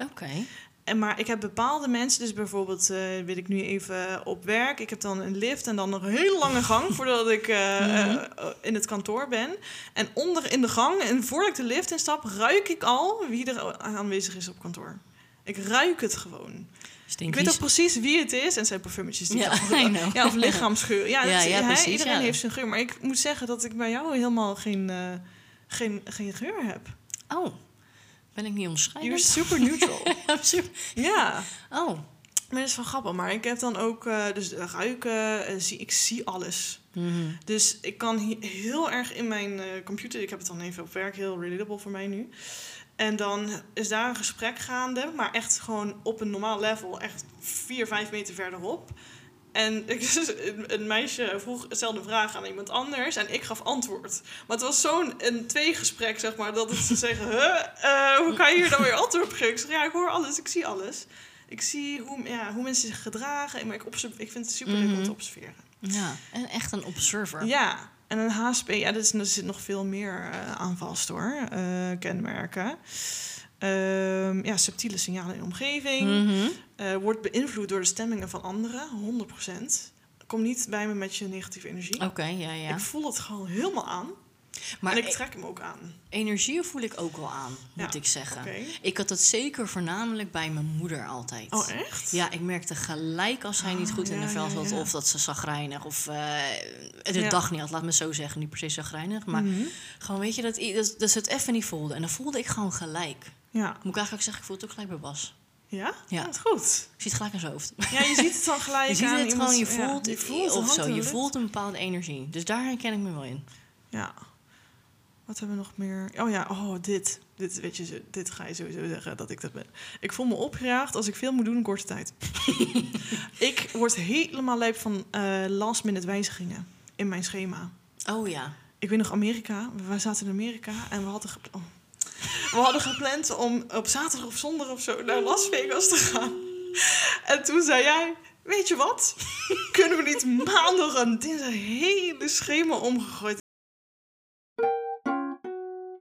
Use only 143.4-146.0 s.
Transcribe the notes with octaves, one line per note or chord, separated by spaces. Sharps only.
A#4 G5
C#4 F4 C#5 G5
F#4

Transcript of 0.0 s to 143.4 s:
oké. En maar ik heb bepaalde mensen, dus bijvoorbeeld uh, wil ik nu even op werk. Ik heb dan een lift en dan nog een hele lange gang voordat ik uh, mm -hmm. uh, in het kantoor ben. En onder in de gang, en voordat ik de lift instap, ruik ik al wie er aanwezig is op kantoor. Ik ruik het gewoon. Stinkies. Ik weet ook precies wie het is. En zijn parfumetjes die ja, ja, ja, of lichaamsgeur. Ja, ja, dat, ja, precies, iedereen heeft zijn geur. Maar ik moet zeggen dat ik bij jou helemaal geen, geen, geen geur heb. Oh, ben ik niet onderscheidend? You're super neutral. ja. Oh. Maar dat is wel grappig. Maar ik heb dan ook, uh, dus ruiken, uh, zie, ik zie alles. Mm -hmm. Dus ik kan heel erg in mijn uh, computer, ik heb het dan even op werk, heel relatable voor mij nu. En dan is daar een gesprek gaande, maar echt gewoon op een normaal level, echt vier, vijf meter verderop. En ik, een meisje vroeg, stelde een vraag aan iemand anders en ik gaf antwoord. Maar het was zo'n een tweegesprek, zeg maar, dat ze zeggen: huh, uh, hoe kan je hier dan weer antwoord op geven? Ik zeg: ja, ik hoor alles, ik zie alles. Ik zie hoe, ja, hoe mensen zich gedragen, maar ik, ik vind het super leuk mm -hmm. om te observeren. Ja, en echt een observer. Ja, en een HSP, ja, er, er zit nog veel meer uh, aan vast hoor, uh, kenmerken. Uh, ja, subtiele signalen in de omgeving. Mm -hmm. Uh, wordt beïnvloed door de stemmingen van anderen, 100%. Kom niet bij me met je negatieve energie. Oké, okay, ja, ja. Ik voel het gewoon helemaal aan. Maar en ik trek hem ook aan. Energie voel ik ook wel aan, moet ja, ik zeggen. Okay. Ik had dat zeker voornamelijk bij mijn moeder altijd. Oh, echt? Ja, ik merkte gelijk als zij niet goed oh, in de vel zat... Ja, of dat ze zagrijnig of uh, de dag niet had. Laat me zo zeggen, niet per se zagrijnig. Maar Mhm. mm -hmm. gewoon, weet je, dat, dat, dat ze het even niet voelde. En dan voelde ik gewoon gelijk. Ja. Moet ik eigenlijk zeggen, ik voel het ook gelijk bij Bas. Ja? Ja. Dat goed. Ik zie het gelijk in zijn hoofd. Ja, je ziet het dan gelijk Je ziet aan het iemand, gewoon, je voelt, ja, je voelt of zo. Je voelt een bepaalde energie. Dus daar herken ik me wel in. Ja. Wat hebben we nog meer? Oh ja, oh, dit. Dit, weet je, dit ga je sowieso zeggen dat ik dat ben. Ik voel me opgejaagd als ik veel moet doen in korte tijd. ik word helemaal lijp van uh, last minute wijzigingen in mijn schema. Oh ja. Ik weet nog Amerika. We zaten in Amerika en we hadden, oh. We hadden gepland om op zaterdag of zondag of zo naar Las Vegas te gaan. En toen zei jij, weet je wat? Kunnen we niet maandag en dinsdag hele schema omgegooid?